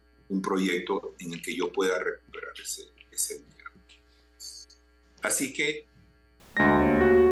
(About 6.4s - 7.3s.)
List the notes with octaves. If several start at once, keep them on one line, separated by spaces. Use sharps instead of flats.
D2 G#3 A#6
D#2
F#4